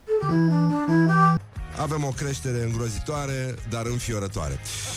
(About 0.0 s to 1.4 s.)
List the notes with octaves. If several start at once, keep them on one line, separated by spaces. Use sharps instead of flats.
A4
D3 G4
E3 E4
D4
D4
E3 E4
G4